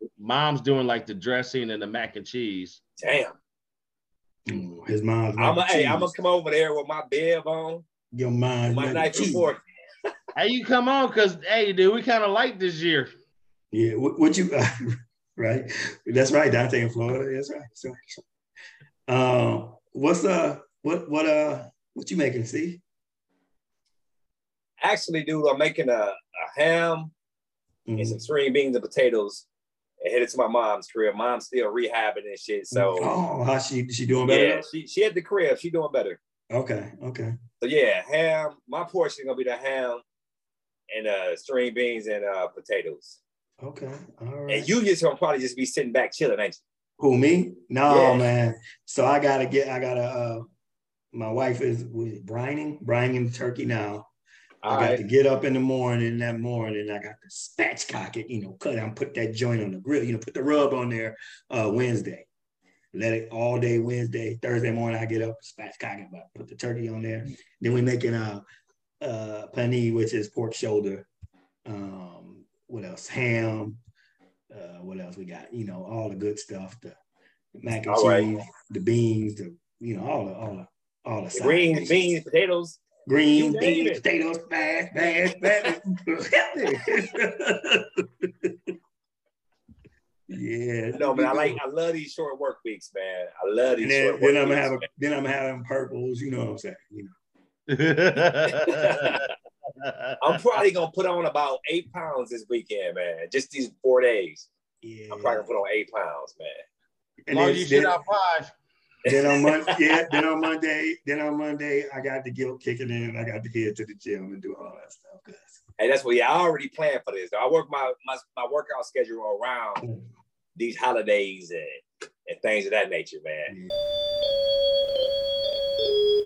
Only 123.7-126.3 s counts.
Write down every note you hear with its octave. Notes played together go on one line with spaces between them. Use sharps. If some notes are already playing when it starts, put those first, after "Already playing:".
Already playing: D5
C#5
C#5
C5
C#5
D5
C#5
A4
G#4